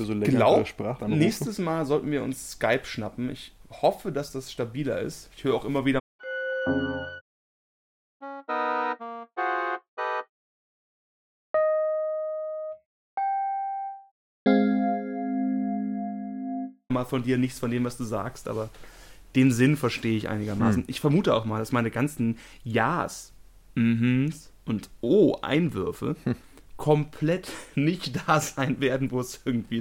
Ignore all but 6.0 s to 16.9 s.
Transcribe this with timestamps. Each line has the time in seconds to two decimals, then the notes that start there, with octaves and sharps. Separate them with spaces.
6.23 C5 F#6
6.66 F2 C#3
8.22 C#4
8.49 B3 D#4 A#4 B4 D#5 E6
9.00 A#3
9.37 F4 F#4 G#4 C5 F#5
9.98 G4 A4 B4 D#5 D#6 F#6
11.54 D#5
13.17 G5
14.46 G#3 C4 F5